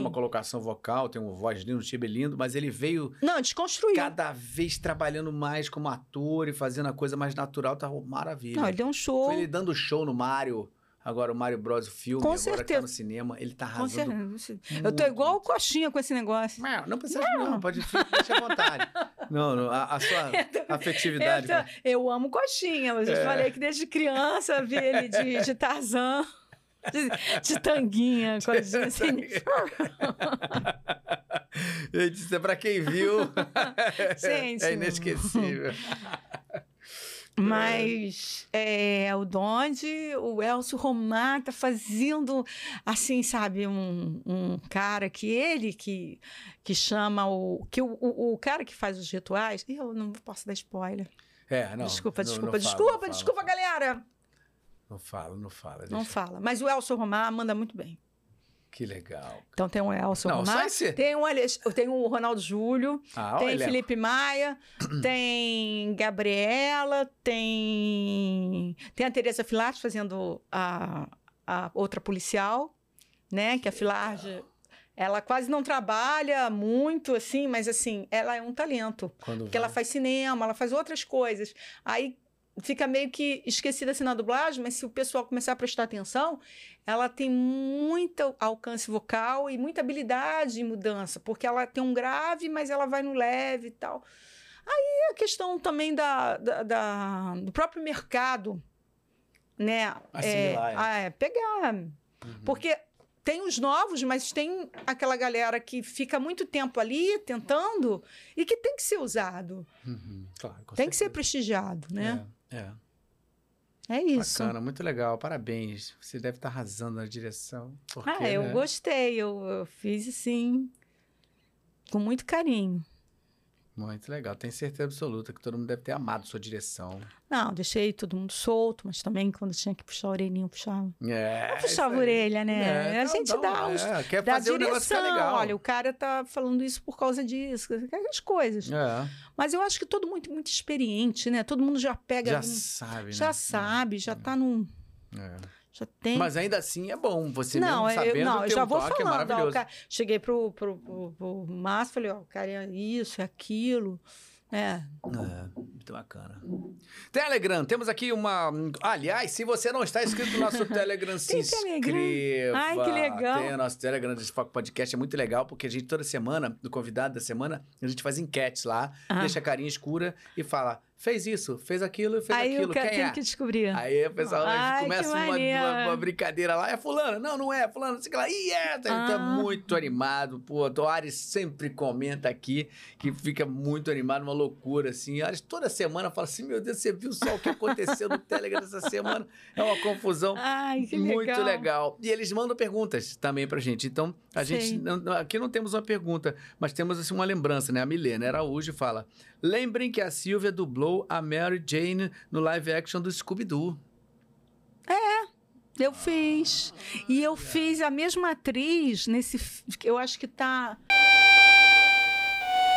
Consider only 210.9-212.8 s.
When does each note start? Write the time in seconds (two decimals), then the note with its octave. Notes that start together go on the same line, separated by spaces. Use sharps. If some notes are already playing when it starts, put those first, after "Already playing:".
Already playing: G5
212.44 F#5